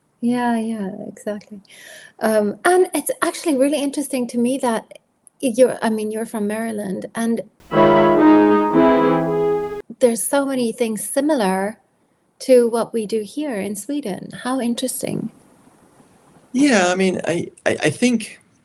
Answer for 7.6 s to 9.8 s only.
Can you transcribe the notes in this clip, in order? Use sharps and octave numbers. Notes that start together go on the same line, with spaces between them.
D#3 G#3 F4 C#5 E5 B5
G#3 D#4
E3 C4 E4 G#4
G#4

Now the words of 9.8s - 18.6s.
there's so many things similar to what we do here in sweden how interesting Yeah, I mean, I, I, I think,